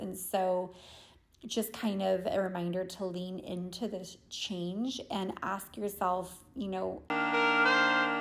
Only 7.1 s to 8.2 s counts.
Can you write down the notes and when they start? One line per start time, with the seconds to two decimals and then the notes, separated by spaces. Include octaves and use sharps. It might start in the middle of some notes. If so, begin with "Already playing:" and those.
Already playing: D#3 A#3 D4
7.33 A#4
7.63 C5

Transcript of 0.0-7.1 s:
And so, just kind of a reminder to lean into this change and ask yourself, you know,